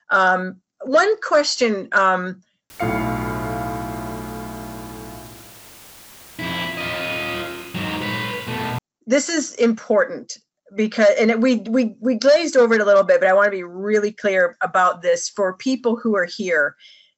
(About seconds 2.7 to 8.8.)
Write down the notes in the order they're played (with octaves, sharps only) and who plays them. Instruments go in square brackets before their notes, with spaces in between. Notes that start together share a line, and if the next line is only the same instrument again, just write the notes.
[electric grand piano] B1 A2 F4 F5 C#7
[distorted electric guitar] F2 E4
F4 D#5
G#2 F#3
B4 C#5
B2 A3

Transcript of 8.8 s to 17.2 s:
this is important because, and we, we, we glazed over it a little bit, but I want to be really clear about this for people who are here